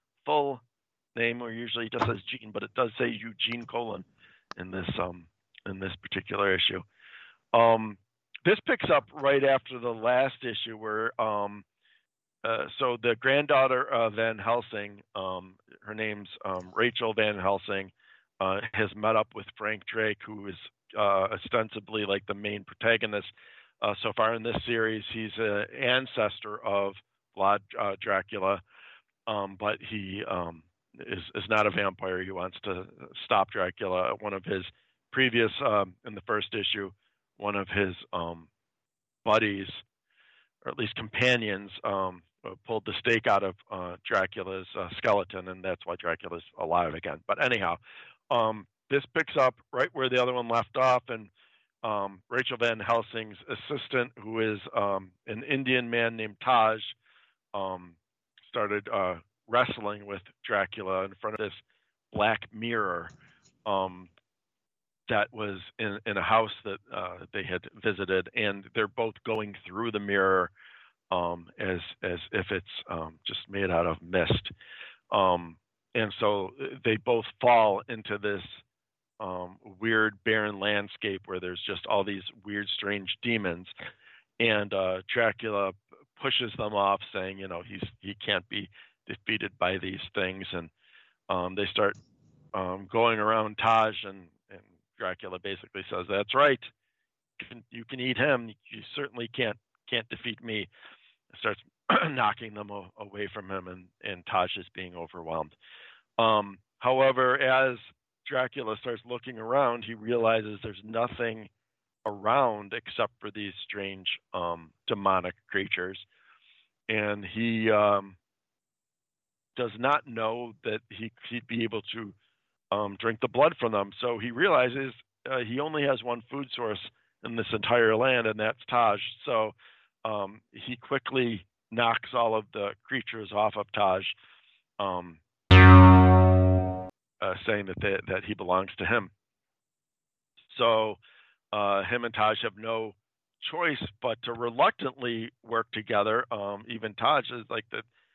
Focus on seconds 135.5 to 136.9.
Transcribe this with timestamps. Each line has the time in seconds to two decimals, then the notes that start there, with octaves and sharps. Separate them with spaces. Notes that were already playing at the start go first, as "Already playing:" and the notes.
135.51 F#2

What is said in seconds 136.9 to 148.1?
uh, saying that they, that he belongs to him. So uh, him and Taj have no choice but to reluctantly work together. Um, even Taj is like that.